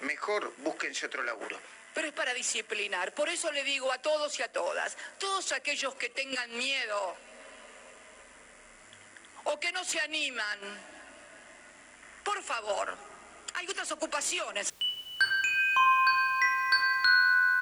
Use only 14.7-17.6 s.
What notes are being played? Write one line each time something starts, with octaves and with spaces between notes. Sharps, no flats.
F#7
G6
D#7
C6
G6
B6
G6
F#6